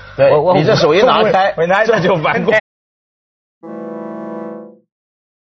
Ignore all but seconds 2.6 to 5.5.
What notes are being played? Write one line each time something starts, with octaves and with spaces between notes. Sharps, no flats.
B2 E3 F3 G3 A3